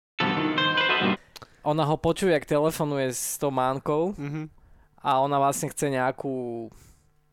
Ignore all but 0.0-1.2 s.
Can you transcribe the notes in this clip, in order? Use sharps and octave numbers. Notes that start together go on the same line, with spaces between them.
G2 B2 E3 F3 B3 A4
D#3
C5
B4 C5
F#4 A4 D#5 E5
G2 B2 D#3 F3 G3 A#3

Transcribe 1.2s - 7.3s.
Ona ho počuje, jak telefonuje s tou mánkou Mhm. a ona vlastne chce nejakú